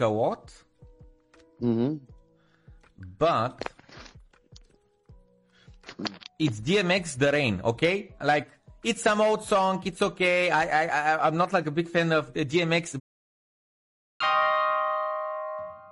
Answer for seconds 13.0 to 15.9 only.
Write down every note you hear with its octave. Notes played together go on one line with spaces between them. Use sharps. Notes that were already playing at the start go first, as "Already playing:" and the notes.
D#5 G5 C6 C#6 D#6 F6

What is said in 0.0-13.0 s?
a lot, Mm-hmm. but it's DMX The Rain, okay? Like it's some old song, it's okay. I I, I I'm not like a big fan of DMX,